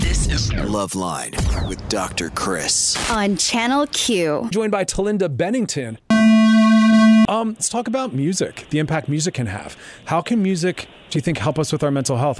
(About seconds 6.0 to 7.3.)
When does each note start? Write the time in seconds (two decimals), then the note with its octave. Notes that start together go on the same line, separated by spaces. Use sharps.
6.10 A3
6.93 A3